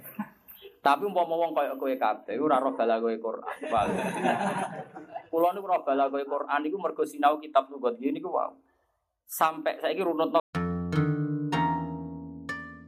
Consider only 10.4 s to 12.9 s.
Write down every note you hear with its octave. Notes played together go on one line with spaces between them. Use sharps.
F2
D3 D#3
E2 A#3 C#4 G5 A#5
D5